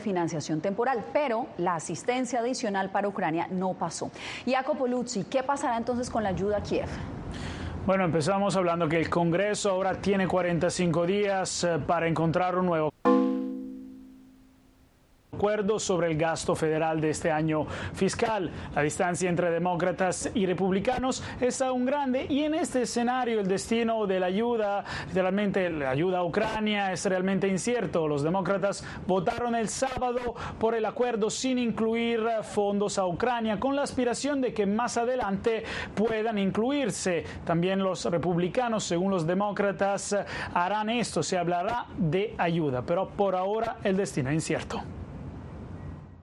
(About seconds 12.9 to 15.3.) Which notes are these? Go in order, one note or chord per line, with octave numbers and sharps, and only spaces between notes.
G#3 C4 E4 B4 C6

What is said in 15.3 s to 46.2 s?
acuerdo sobre el gasto federal de este año fiscal. La distancia entre demócratas y republicanos es aún grande y en este escenario el destino de la ayuda, literalmente la ayuda a Ucrania, es realmente incierto. Los demócratas votaron el sábado por el acuerdo sin incluir fondos a Ucrania, con la aspiración de que más adelante puedan incluirse. También los republicanos, según los demócratas, harán esto, se hablará de ayuda, pero por ahora el destino es incierto.